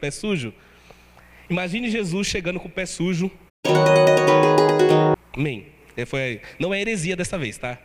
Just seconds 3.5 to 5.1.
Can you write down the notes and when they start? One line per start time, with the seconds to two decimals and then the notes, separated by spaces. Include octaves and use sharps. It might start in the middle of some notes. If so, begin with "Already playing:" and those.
3.65 D#3 F#3 B3 D#4 C#5
3.75 F#5
3.86 D#5
3.96 F#5
4.07 D#5
4.17 C#5
4.27 D#3 G#3 D#4 B4
4.43 G#4
4.58 G#4
4.69 G#4
4.79 F#4
4.89 D#3 F#3 D#4